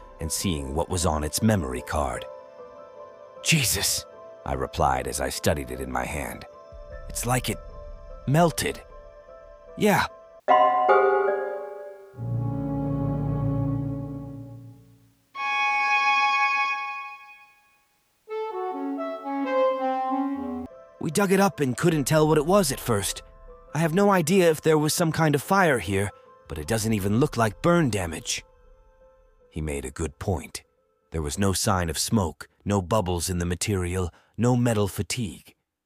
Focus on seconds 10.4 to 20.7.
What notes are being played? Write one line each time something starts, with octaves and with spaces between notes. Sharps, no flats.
D#5 F5 F#5 B5 C6
G4 G#4 B4 C5 G#5 D#6
D5
A#1 A2 D3 C#4
G#5 C#6
A4
F#4
C#4
E5
C#4
C5
C4
C#4
E2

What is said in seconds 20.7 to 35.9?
we dug it up and couldn't tell what it was at first. I have no idea if there was some kind of fire here, but it doesn't even look like burn damage. He made a good point. There was no sign of smoke, no bubbles in the material, no metal fatigue.